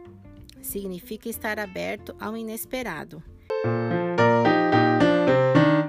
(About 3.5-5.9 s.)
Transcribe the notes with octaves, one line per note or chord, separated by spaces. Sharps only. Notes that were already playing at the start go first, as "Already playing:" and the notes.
Already playing: A4 C5
A#2
F3
A#2 A#4 D5
F3 D#4 G4
A#2 D#4 G4
F3 D4
C3 C4
D#3 D4